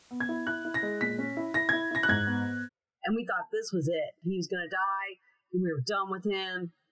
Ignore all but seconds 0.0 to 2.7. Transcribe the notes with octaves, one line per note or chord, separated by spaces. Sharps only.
B3
G#6
E4
E4 F#6
E4
A#6
G#3
A#2 B6
C#4
E4
E4 A#6
E4 G#6
E4 A#6
F#6
G#2 G#6
B3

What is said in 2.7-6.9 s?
And we thought this was it. He was going to die. And we were done with him.